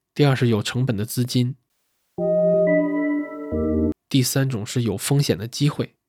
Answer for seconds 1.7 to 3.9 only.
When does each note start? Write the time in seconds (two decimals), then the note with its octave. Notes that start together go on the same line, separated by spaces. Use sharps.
2.18 F3 G4 D#5
2.67 D4 B5
2.93 A4
3.52 E2 A#3 D#4 G4
3.71 D4